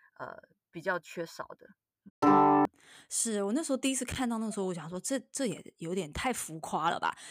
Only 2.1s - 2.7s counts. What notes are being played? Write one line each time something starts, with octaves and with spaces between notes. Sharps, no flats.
D3 G3 A4